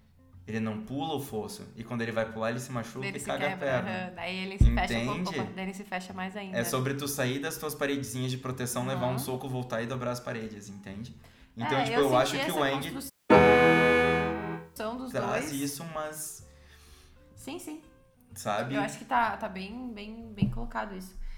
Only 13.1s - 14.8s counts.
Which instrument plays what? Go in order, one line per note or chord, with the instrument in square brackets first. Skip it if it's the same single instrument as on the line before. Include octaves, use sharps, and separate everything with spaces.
[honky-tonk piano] E2 C3 G#3 [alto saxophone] B3 [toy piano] E4 B4 G#5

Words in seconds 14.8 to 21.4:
dos traz dois. isso, mas, Sim, sim. sabe? Eu acho que tá, tá bem, bem, bem colocado isso.